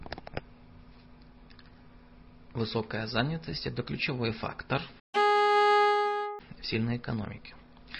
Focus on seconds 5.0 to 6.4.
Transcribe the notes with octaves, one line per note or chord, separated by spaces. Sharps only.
G#4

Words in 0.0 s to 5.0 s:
Высокая занятость – это ключевой фактор